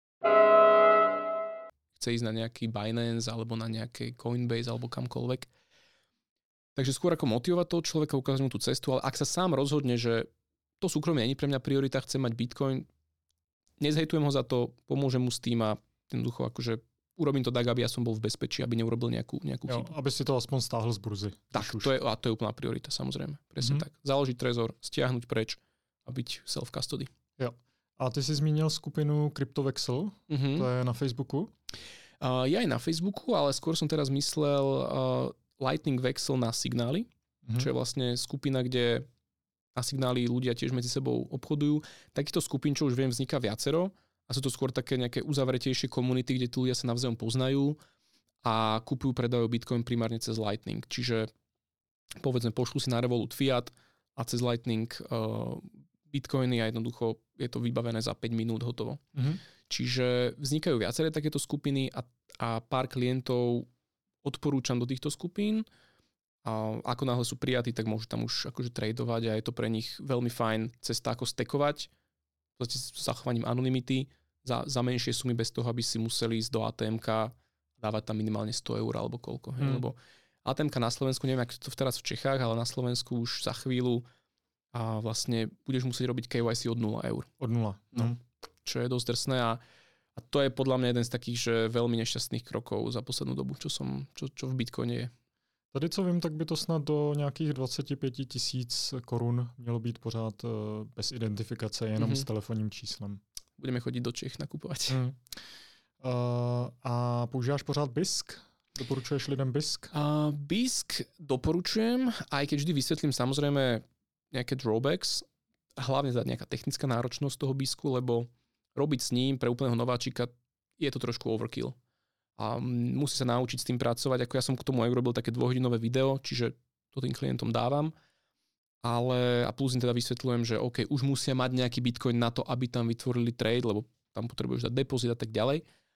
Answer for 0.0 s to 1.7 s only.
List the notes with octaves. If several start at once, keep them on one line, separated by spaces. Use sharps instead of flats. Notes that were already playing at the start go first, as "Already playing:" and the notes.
G2 C3 G#3 E5